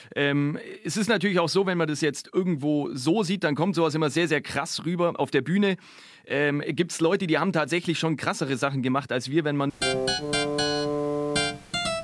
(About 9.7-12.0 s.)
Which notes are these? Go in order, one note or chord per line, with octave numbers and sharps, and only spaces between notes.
C3 F5 G5
F#5 G#5
D3
F5 G5
F#5 G#5
F5 G5
F5
E5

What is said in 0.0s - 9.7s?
Ähm, es ist natürlich auch so, wenn man das jetzt irgendwo so sieht, dann kommt sowas immer sehr, sehr krass rüber. Auf der Bühne ähm, gibt es Leute, die haben tatsächlich schon krassere Sachen gemacht als wir, wenn man